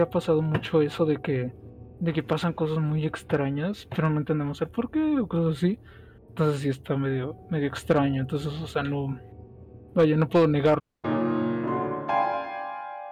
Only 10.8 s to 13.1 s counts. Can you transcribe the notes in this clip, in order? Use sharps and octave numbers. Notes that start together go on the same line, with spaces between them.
F#1 A#2 D#4 C#5
A1 D3 C#4 F#4 C6
D5 F5 G5 G#5 B5 C6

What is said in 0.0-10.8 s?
ha pasado mucho eso de que de que pasan cosas muy extrañas, pero no entendemos el por qué o cosas así. Entonces sí está medio medio extraño, entonces o sea, no vaya, no puedo negar